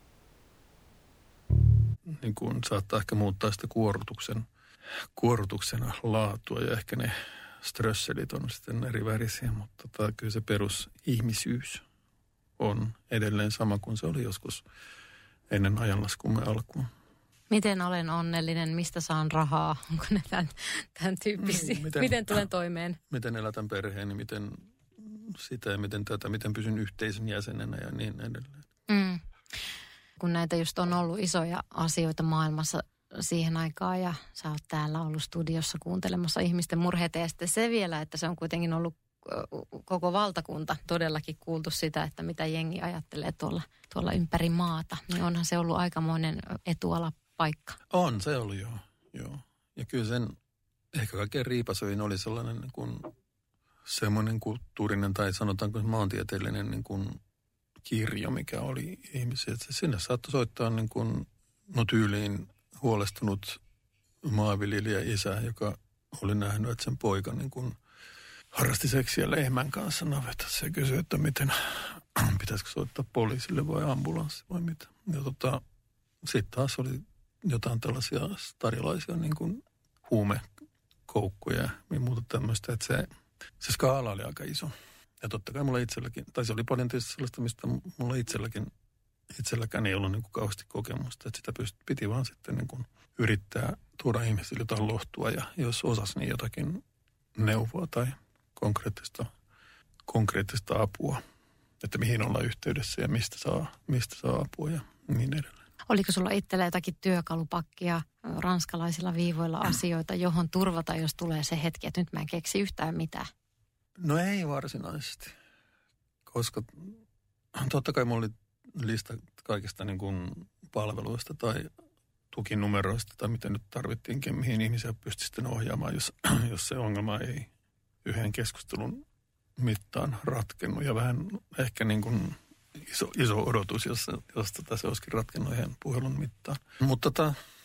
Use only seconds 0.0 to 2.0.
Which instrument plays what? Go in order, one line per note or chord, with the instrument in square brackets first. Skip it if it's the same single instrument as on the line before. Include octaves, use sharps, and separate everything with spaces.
[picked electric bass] D1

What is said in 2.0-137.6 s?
niin kuin, saattaa ehkä muuttaa sitä kuorutuksen, kuorutuksen laatua ja ehkä ne strösselit on sitten eri värisiä, mutta tota, kyllä se perusihmisyys on edelleen sama kuin se oli joskus ennen ajanlaskumme alkuun. Miten olen onnellinen, mistä saan rahaa, onko ne tämän, tämän tyyppisiä, mm, miten, miten tulen toimeen? Miten elätän perheeni, miten sitä ja miten tätä, miten pysyn yhteisön jäsenenä ja niin edelleen. Mm. Kun näitä just on ollut isoja asioita maailmassa siihen aikaan ja sä oot täällä ollut studiossa kuuntelemassa ihmisten murheita ja sitten se vielä, että se on kuitenkin ollut koko valtakunta todellakin kuultu sitä, että mitä jengi ajattelee tuolla, tuolla ympäri maata, niin onhan se ollut aikamoinen etuala paikka. On se ollut joo, joo. Ja kyllä sen ehkä kaikkein riipasovin oli sellainen niin kuin, semmoinen kulttuurinen tai sanotaanko maantieteellinen niin kuin kirjo, mikä oli ihmisiä. Että sinne saattoi soittaa niin kuin, no tyyliin huolestunut maanviljelijä isä, joka oli nähnyt, että sen poika niin kuin harrasti seksiä lehmän kanssa navetassa ja kysyi, että miten, pitäisikö soittaa poliisille vai ambulanssi vai mitä. Ja tota, sitten taas oli jotain tällaisia starilaisia niin kuin huumekoukkuja ja muuta tämmöistä, että se, se skaala oli aika iso. Ja totta kai mulla itselläkin, tai se oli paljon tietysti sellaista, mistä mulla itselläkin, itselläkään ei ollut niin kuin kauheasti kokemusta, että sitä pyst, piti vaan sitten niin kuin yrittää tuoda ihmisille jotain lohtua ja jos osas niin jotakin neuvoa tai konkreettista, konkreettista apua, että mihin olla yhteydessä ja mistä saa, mistä saa apua ja niin edelleen. Oliko sulla itsellä jotakin työkalupakkia ranskalaisilla viivoilla asioita, johon turvata, jos tulee se hetki, että nyt mä en keksi yhtään mitään? No ei varsinaisesti, koska totta kai mulla oli lista kaikista niin kuin palveluista tai tukinumeroista tai mitä nyt tarvittiinkin, mihin ihmisiä pystyi sitten ohjaamaan, jos, jos se ongelma ei yhden keskustelun mittaan ratkennut. Ja vähän ehkä niin kuin iso, iso odotus, jos, jos tota se olisikin ratkennut yhden puhelun mittaan. Mutta tota,